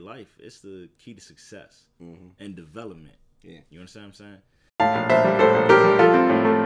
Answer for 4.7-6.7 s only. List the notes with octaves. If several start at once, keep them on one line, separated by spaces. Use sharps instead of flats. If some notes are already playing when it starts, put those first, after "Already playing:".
A2 F5 A5
A#1
A#1 C5 E5
G3
A2 A4 C5
A#1
A#1 G4 A#4
G3
F3 F4 A4
C4
A2
A3